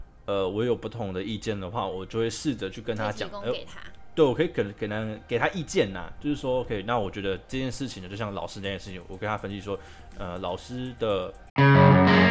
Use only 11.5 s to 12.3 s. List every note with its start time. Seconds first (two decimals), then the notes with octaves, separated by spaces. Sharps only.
11.58 C#3
11.75 F#2
11.91 F#2
12.07 G#3 A#3